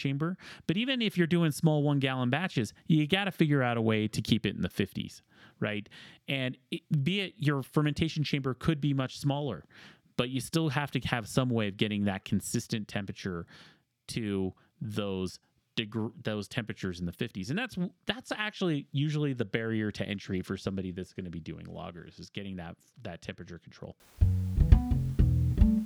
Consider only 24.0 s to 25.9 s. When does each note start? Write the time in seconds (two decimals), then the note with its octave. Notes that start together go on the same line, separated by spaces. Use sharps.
24.21 F#2
24.57 D3 E3
24.72 B3
24.91 F1
25.19 B1 E2
25.58 G3 A3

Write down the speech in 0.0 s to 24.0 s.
chamber. But even if you're doing small one gallon batches, you got to figure out a way to keep it in the 50s, right? And it, be it your fermentation chamber could be much smaller, but you still have to have some way of getting that consistent temperature to those deg- those temperatures in the 50s and that's that's actually usually the barrier to entry for somebody that's going to be doing lagers is getting that that temperature control.